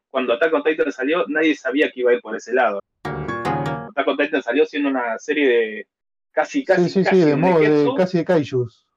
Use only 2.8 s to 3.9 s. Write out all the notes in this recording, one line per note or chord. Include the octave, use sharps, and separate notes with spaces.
D#1 D2 A#3
A#2 C#6 G#6
D#2 A#2 C#3 F3 F#3 G#4
A#3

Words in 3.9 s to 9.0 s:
Attack on Titan salió siendo una serie de casi, casi, Sí, sí, casi sí, de modo de, casi de kaijus.